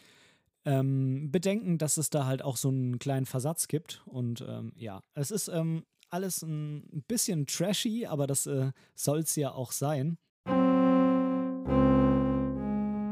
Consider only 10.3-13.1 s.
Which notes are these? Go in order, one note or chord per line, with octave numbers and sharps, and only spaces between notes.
F#3 C4
C#2 C4
G#3